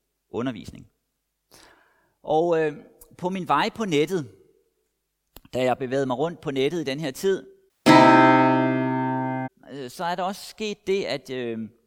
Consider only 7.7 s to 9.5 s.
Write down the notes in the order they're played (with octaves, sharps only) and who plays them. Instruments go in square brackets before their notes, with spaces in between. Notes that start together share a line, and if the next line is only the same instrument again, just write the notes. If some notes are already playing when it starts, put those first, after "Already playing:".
[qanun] C3 D#4 E4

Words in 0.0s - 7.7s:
undervisning. Og øh, på min vej på nettet, da jeg bevægede mig rundt på nettet i den her tid,